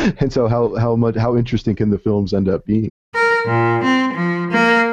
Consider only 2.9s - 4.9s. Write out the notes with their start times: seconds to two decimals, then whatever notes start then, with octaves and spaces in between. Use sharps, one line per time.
3.14 A#4
3.45 A#2
3.84 C4
4.13 F3
4.51 A#3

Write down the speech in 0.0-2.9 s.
and so how how much how interesting can the films end up being?